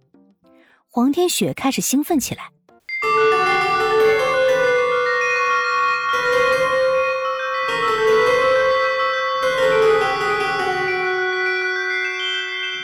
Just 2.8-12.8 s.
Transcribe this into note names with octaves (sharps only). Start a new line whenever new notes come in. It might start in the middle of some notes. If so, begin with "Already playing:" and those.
C7
A4 D6
F#6
F#4 A6
G4 C7
G4 D6
F#6
A4
A6
C#5 C7
C5 D6
F#6
B4 A6
C7
C#6
F6
A#6
D#7
C#6
F6
A#6
D#7
C#6
B4 F6
A#6
C5 D#7
C5 C#6
F6
A#6
D#7
C#6
E6
G6
B6
A#4 C#6
E6
A4
G6
B4
B6
C5 C#6
E6
G6
B6
C#6
E6
G6
B6
C5 F#6
A4 A#4 B6
D7
G#4 F#6
G4 F#6
B6
G#4
D7
G4 F#6
F#4 F#6
B6
D7
F#6
F#6
B6
D7
F#6
G6
C7
E7
G7
G6
C7
E7